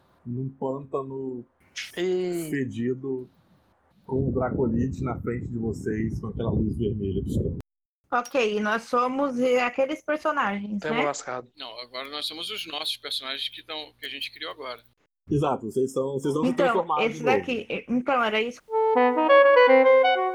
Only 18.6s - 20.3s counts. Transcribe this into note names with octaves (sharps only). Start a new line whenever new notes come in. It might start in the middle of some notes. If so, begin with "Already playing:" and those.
A4
B3
D#4
C#5
C#5
B4
C4
C5
F#5
F#4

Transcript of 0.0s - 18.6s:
num pântano E fedido com o Dracolite na frente de vocês com aquela luz vermelha piscando. Ok, nós somos eh, aqueles personagens, tamo né? lascado. Não, agora nós somos os nossos personagens que, tão, que a gente criou agora. Exato, vocês são. Vocês se Então, esse daqui. Então, era isso